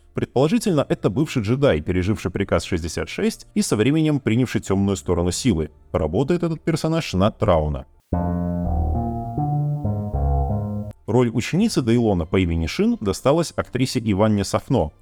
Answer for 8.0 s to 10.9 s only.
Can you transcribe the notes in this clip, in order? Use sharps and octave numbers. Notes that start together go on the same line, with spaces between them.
F2
D#1
A#2
D3
G#2
C#2
G#2